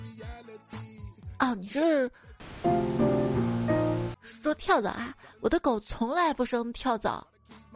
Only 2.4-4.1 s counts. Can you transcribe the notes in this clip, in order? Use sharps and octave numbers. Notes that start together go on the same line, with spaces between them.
D2 C3 F3 F4 F5
D2 C3 F3 D4 D5
A#1 A#2 F3
A#1 A#2 F3 D#4 D#5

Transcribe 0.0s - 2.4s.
哦，你是